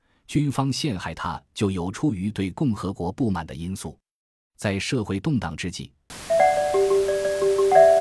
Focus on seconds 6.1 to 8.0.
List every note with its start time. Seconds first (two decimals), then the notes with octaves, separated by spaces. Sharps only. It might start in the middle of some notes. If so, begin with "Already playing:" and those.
6.30 E5
6.39 D5 F#5
6.57 D5
6.74 G4
6.90 G4
7.08 D5
7.25 D5
7.42 G4
7.58 G4
7.72 F#5
7.75 D5 E5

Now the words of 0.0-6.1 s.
军方陷害他就有出于对共和国不满的因素。在社会动荡之际，